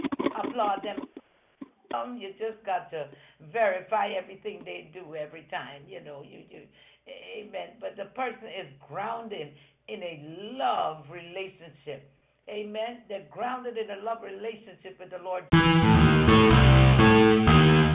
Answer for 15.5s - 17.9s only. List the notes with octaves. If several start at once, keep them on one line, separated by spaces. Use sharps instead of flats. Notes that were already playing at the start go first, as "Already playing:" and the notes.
E3
A2
D#2
A2
C2
A2
D#2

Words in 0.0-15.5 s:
applaud them. Some you just got to verify everything they do every time. You know, you you. Amen. But the person is grounded in a love relationship. Amen. They're grounded in a love relationship with the Lord